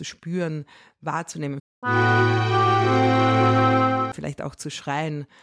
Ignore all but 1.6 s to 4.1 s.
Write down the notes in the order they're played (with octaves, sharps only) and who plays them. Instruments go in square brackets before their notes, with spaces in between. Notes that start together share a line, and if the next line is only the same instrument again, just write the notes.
[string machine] A2 F#4 G5 [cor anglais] B3
[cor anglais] G4
C4